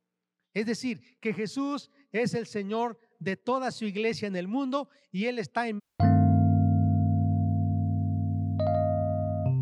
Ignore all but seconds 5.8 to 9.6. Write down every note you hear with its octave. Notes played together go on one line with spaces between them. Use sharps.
G2 D#3 A3 C4 F5
D#5
F5
D#5
C3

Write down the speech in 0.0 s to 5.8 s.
Es decir, que Jesús es el Señor de toda su iglesia en el mundo y Él está en